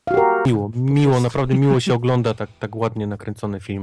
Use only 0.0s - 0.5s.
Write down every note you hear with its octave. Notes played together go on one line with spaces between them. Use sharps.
F#4 G4 A#4 F5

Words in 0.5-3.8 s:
Miło, miło, naprawdę miło się ogląda tak, tak ładnie nakręcony film.